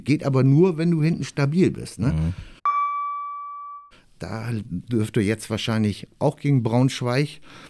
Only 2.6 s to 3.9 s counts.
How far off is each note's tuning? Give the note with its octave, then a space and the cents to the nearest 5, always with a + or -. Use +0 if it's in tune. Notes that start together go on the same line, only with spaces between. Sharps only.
D6 -30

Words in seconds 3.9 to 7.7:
Da dürfte jetzt wahrscheinlich auch gegen Braunschweig